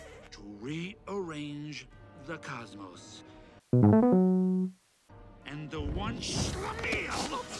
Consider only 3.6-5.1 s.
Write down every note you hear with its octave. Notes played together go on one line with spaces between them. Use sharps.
B2
G#2
A3
B3
F#3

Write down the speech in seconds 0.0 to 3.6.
to rearrange the cosmos.